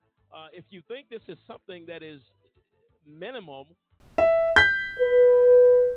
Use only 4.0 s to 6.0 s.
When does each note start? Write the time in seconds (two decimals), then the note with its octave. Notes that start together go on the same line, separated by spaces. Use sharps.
4.18 E5
4.56 G6 B6
4.99 B4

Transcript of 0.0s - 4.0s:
Uh, if you think this is something that is minimum